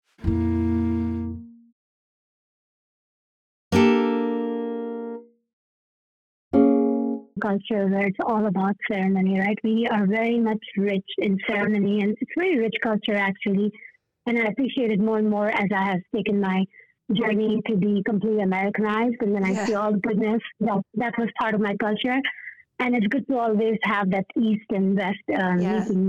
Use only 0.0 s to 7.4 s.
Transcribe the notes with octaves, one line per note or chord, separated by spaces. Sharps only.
F2 A#2 A#3 E4
A#3 D4 G4 A4
A#3 C#4 G#4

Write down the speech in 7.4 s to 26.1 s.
culture where it's all about ceremony, right? We are very much rich in ceremony, and it's a very rich culture actually. And I appreciate it more and more as I have taken my journey to be completely Americanized, and then I yeah. see all the goodness that that was part of my culture. And it's good to always have that East and West um, yeah. meeting